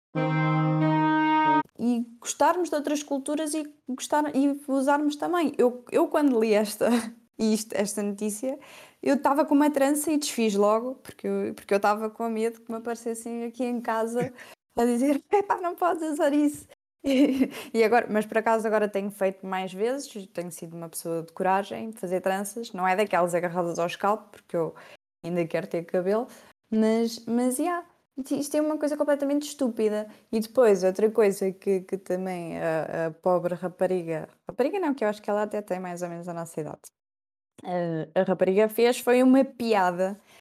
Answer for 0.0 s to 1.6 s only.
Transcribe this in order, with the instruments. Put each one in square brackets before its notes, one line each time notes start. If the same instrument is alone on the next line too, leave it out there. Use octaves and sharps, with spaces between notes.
[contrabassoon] D#3 [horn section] C4
[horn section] D#4
[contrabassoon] D3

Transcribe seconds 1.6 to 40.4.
e gostarmos de outras culturas e, gostar, e usarmos também. Eu, eu quando li esta, isto, esta notícia, eu estava com uma trança e desfiz logo, porque eu, porque eu estava com medo que me aparecessem aqui em casa a dizer: pá, não podes usar isso e agora, mas por acaso agora tenho feito mais vezes, tenho sido uma pessoa de coragem de fazer tranças, não é daquelas agarradas ao scalp, porque eu ainda quero ter cabelo, mas, mas yeah, isto é uma coisa completamente estúpida. E depois, outra coisa que, que também a, a pobre rapariga, rapariga não, que eu acho que ela até tem mais ou menos a nossa idade, a, a rapariga fez foi uma piada,